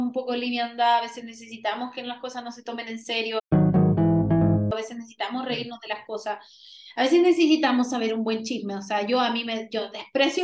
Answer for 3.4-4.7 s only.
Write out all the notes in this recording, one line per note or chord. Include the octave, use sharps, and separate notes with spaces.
G#1 D#3 F#3
G#2 D#3 F#3
G#2 E3
G#1
E3
G#2